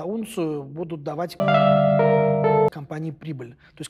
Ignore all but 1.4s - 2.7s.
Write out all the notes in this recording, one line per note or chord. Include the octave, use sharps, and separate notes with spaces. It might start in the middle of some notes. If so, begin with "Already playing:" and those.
Already playing: D2 D3 G3 D5 E5
F5
E5
A#4
A4